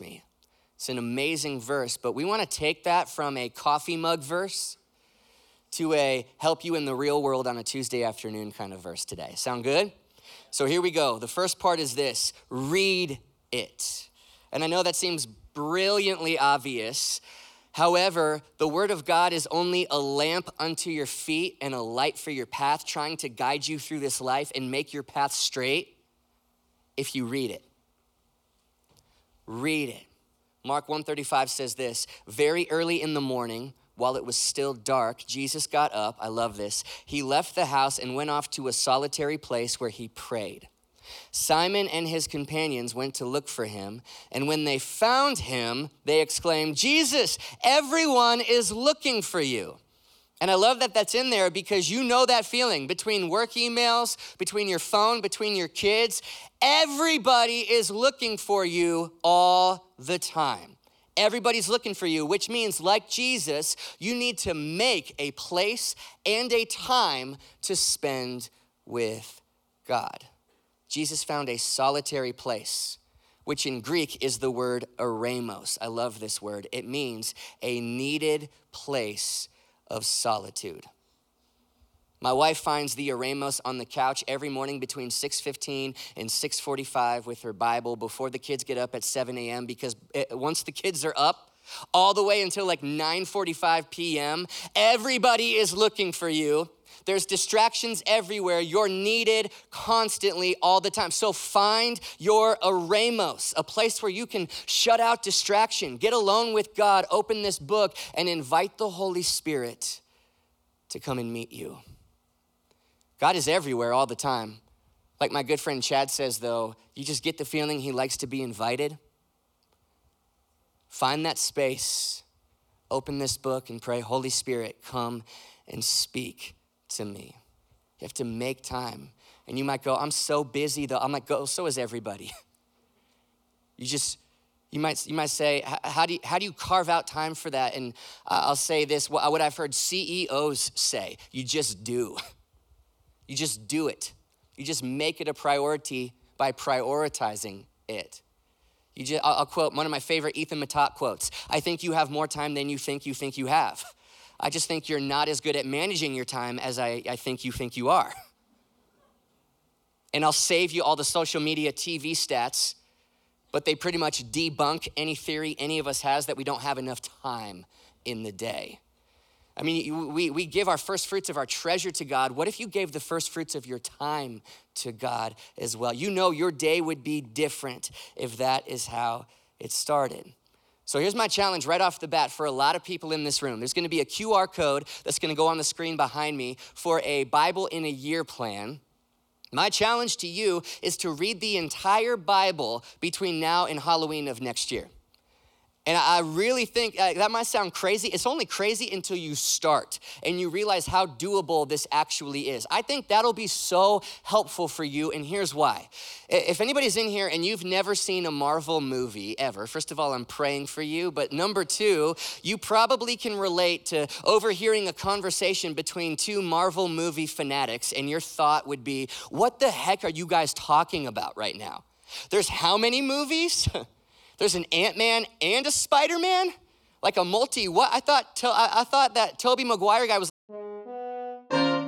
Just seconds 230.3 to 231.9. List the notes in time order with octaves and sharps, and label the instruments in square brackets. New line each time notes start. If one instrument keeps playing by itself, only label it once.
[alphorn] G#3
B3
[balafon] D#3 B3 C#4 [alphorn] D4 [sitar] F4 A#4 C5